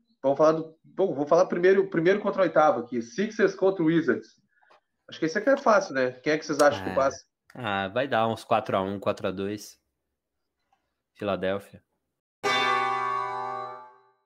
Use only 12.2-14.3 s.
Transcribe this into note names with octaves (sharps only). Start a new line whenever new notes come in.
B2 G4